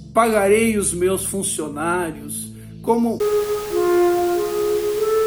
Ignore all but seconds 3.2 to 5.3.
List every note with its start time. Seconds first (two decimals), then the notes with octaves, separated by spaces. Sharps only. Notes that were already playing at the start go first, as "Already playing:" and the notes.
Already playing: G#4
3.71 F4
4.34 G#4
4.97 A4